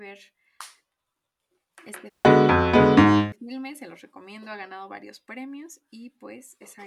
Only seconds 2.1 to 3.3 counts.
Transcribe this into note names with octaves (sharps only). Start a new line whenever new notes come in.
D3 G#3 B3 F#4
F2
D3 G#3 B3
G#2